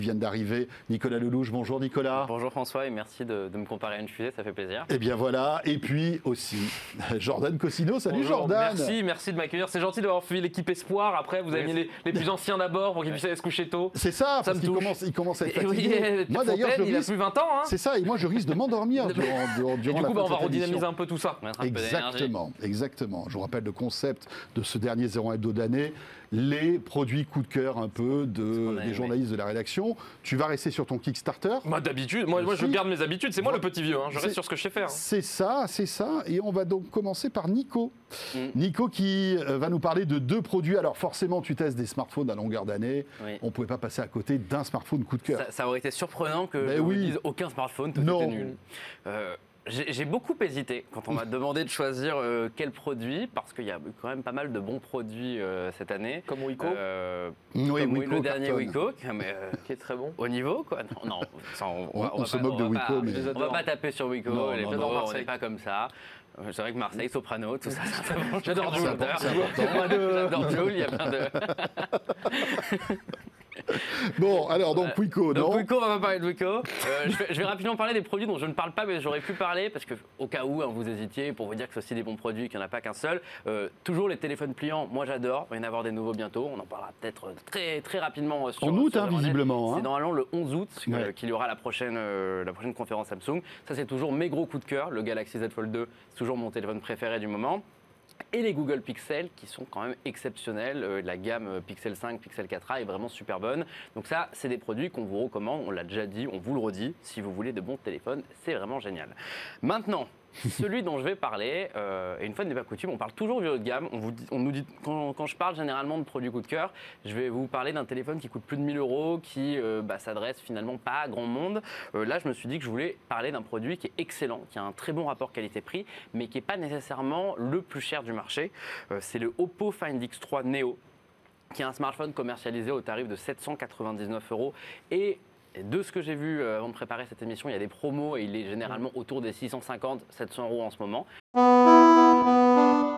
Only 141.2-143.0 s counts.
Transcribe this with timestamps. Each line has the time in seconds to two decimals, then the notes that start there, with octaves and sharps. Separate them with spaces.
141.35 B3
141.66 E4
141.96 B3
142.25 B3
142.56 D4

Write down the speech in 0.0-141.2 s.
viennent d'arriver. Nicolas Lelouch, bonjour Nicolas. Bonjour François et merci de, de me comparer à une fusée, ça fait plaisir. Eh bien voilà, et puis aussi Jordan Cosino. Salut Bonjour, Jordan. Merci, merci de m'accueillir. C'est gentil d'avoir suivi l'équipe Espoir. Après, vous avez mis les, les plus anciens d'abord pour qu'ils puissent aller se coucher tôt. C'est ça, Ça parce qu'il commence, il commence à être oui, fatigué. Pierre Moi d'ailleurs, il a risque- plus 20 ans. Hein. C'est ça, et moi je risque de m'endormir durant, durant, Et durant du la coup, bah, on va redynamiser un peu tout ça. Exactement, exactement. Je vous rappelle le concept de ce dernier 01 hebdo d'année, les produits coup de cœur un peu de, a des journalistes de la rédaction. Tu vas rester sur ton Kickstarter. Moi, d'habitude, moi, moi je garde mes habitudes. C'est moi le petit vieux. hein. Je C'est- reste sur ce que je sais faire. C'est ça, c'est ça. Et on va donc commencer par Nico. Mm. Nico qui euh, va nous parler de deux produits. Alors forcément, tu testes des smartphones à longueur d'année. Oui. On ne pouvait pas passer à côté d'un smartphone coup de cœur. Ça, ça aurait été surprenant que Ben je vous oui. dise aucun smartphone, tout Non. était nul. Euh, j'ai beaucoup hésité quand on m'a demandé de choisir euh, quel produit, parce qu'il y a eu quand même pas mal de bons produits euh, cette année. Comme Wiko. Euh, Oui, comme Wiko le dernier. Wiko, mais euh, Qui est très bon. au niveau quoi. Non, non ça, on, On- va- on va se pas- moque de Wiko, mais- On va pas taper sur Wiko, Non, les non, non. on n'est pas comme ça. C'est vrai que Marseille, Soprano, tout ça, c'est un bon. J'adore Jules. J'adore Jules, il y a plein de. Bon, alors donc Wiko, Donc non Wiko, on va pas parler de Wiko. Euh, je, vais, je vais rapidement parler des produits dont je ne parle pas, mais j'aurais pu parler parce que au cas où hein, vous hésitiez, pour vous dire que c'est aussi des bons produits, qu'il n'y en a pas qu'un seul. Euh, toujours les téléphones pliants, moi j'adore. Il va y en avoir des nouveaux bientôt. On en parlera peut-être très très rapidement. euh, Sur, En août, sur hein, visiblement, hein. C'est normalement le 11 août euh, Ouais. qu'il y aura la prochaine, euh, la prochaine conférence Samsung. Ça c'est toujours mes gros coups de cœur. Le Galaxy Z Fold 2, c'est toujours mon téléphone préféré du moment et les Google Pixel qui sont quand même exceptionnels. Euh, la gamme Pixel 5, Pixel 4a est vraiment super bonne. Donc ça, c'est des produits qu'on vous recommande. On l'a déjà dit, on vous le redit. Si vous voulez de bons téléphones, c'est vraiment génial. Maintenant. Celui dont je vais parler, euh, et une fois n'est pas coutume, on parle toujours du haut de gamme. On, nous dit, quand, quand je parle généralement de produits coup de cœur, je vais vous parler d'un téléphone qui coûte plus de 1000 euros, qui euh, bah, s'adresse finalement pas à grand monde. Euh, là, je me suis dit que je voulais parler d'un produit qui est excellent, qui a un très bon rapport qualité-prix, mais qui n'est pas nécessairement le plus cher du marché. Euh, c'est le Oppo Find X3 Neo qui est un smartphone commercialisé au tarif de 799 euros. Et de ce que j'ai vu euh, avant de préparer cette émission, il y a des promos et il est généralement autour des 650, 700 euros en ce moment.